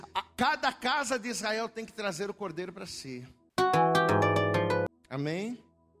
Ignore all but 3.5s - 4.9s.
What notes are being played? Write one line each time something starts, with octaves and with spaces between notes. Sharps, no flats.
F#4
E3
G4
G#2
D5
D5
F3
B4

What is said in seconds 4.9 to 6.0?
Amém?